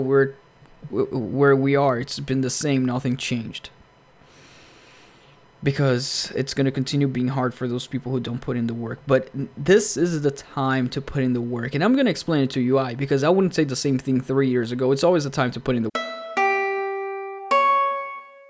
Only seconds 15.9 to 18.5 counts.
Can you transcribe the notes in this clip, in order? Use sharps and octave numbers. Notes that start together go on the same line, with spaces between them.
E5
G4
C#5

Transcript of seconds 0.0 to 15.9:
we're where we are. It's been the same. Nothing changed." Because it's going to continue being hard for those people who don't put in the work. But this is the time to put in the work. And I'm going to explain it to you why, because I wouldn't say the same thing three years ago. It's always the time to put in the